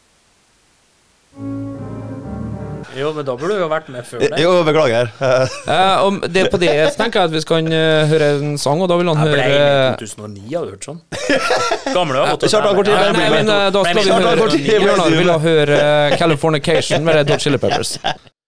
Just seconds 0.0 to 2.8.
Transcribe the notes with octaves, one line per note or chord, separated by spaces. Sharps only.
A1 C#4
A1 F2 C#3 G3 C4
A1 D2 A2 C3 D#3 G3
D3 D#3 F#3 G3